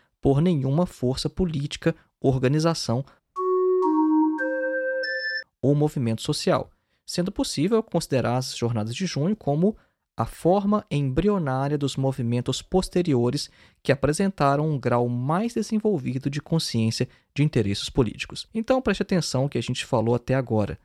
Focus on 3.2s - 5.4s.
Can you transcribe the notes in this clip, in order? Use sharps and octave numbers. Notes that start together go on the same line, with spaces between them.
F#4
D#4
C5
A6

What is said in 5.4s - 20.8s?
ou movimento social, sendo possível considerar as jornadas de junho como a forma embrionária dos movimentos posteriores que apresentaram um grau mais desenvolvido de consciência de interesses políticos. Então preste atenção ao que a gente falou até agora.